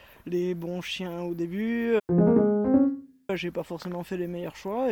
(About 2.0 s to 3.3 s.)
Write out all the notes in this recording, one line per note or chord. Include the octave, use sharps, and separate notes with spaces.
F3
G#3
A#3
G#3
C4
C#4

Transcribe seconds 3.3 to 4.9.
j'ai pas forcément fait les meilleurs choix.